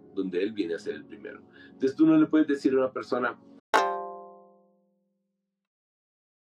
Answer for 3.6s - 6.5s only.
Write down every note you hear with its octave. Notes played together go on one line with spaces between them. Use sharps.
F3 G3 A3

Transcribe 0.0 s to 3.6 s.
donde Él viene a ser el primero. Entonces tú no le puedes decir a una persona,